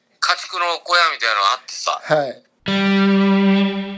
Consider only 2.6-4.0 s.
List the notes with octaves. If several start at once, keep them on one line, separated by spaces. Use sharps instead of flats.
G3